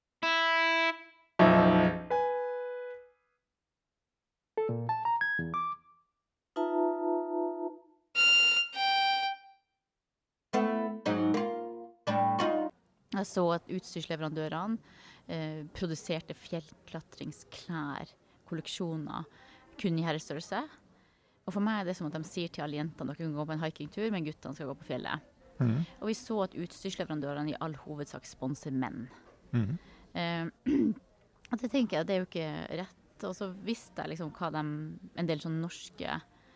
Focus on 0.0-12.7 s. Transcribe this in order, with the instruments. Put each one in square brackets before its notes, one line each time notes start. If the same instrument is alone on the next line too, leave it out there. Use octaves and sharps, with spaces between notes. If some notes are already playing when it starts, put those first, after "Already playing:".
[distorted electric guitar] E4
[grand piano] F#1 B1 F3 D#4 E5
B4 G#5
[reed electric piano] A4
A#2
A5
A#5
G#6
E2
D6
[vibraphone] D#4 F4 B4 E5 A5 A#5
[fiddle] F6
G5
[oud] A3 B3 E4
G#2 F#3 D#4
A#3 F4
A2 G3 D4
D#4 F4 F#4